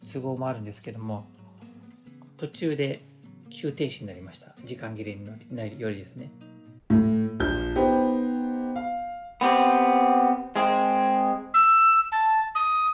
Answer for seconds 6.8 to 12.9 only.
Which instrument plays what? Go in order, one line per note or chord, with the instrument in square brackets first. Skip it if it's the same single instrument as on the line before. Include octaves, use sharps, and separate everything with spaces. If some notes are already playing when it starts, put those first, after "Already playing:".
[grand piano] A2
A#1 F3 G6
B3 D#4 G4 C5
F5
[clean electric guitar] B3 C4 G4
G#3 C4 G#4
[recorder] E6
A5
D#6